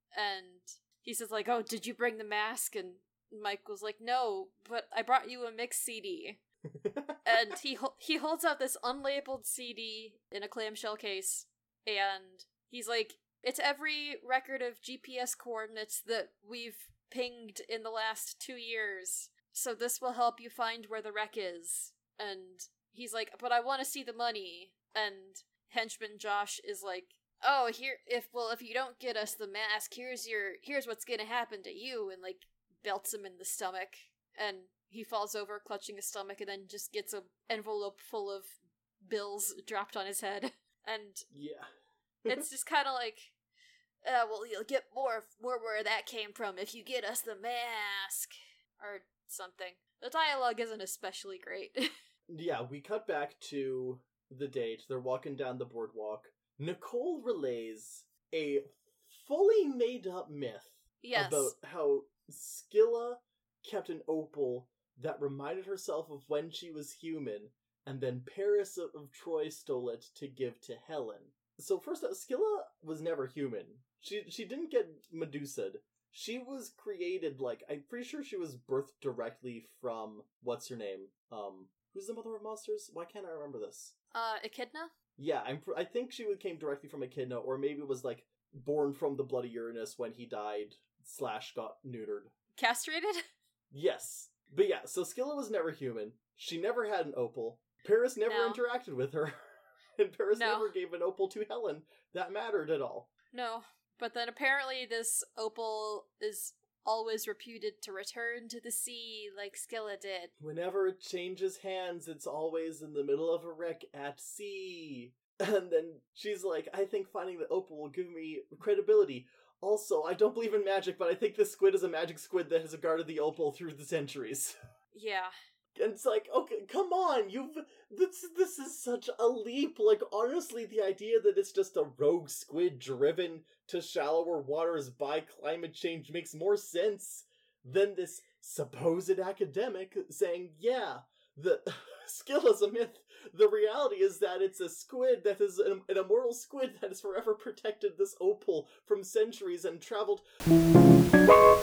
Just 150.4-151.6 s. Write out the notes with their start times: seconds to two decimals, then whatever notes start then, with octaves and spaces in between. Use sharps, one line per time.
150.47 E3 E4
150.74 C3 E3 F3 G#3 C#4 F4
151.13 F#3 D4 G#6
151.27 G#4 B4 D#5 C6 C#6